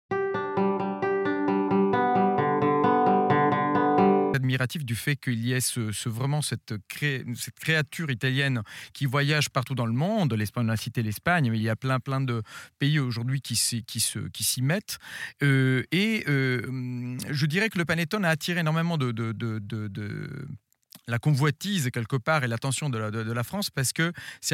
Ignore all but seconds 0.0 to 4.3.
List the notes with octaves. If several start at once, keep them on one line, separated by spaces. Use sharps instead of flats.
G4
D4
G3
G3
G4
D4
G3
G3
B3
G3
D3
D3
B3
G3
D3
D3
B3
G3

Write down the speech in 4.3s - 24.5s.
admiratifs du fait qu'il y ait ce, ce- vraiment cette, cré- cette créature italienne qui voyage partout dans le monde. L'Espagne, on a cité l'Espagne, mais il y a plein, plein de pays aujourd'hui qui s'y qui se- qui s'y mettent. Euh, et euh, hum, je dirais que le panettone a attiré énormément de, la convoitise quelque part et l'attention de la, de, de la France parce que c'est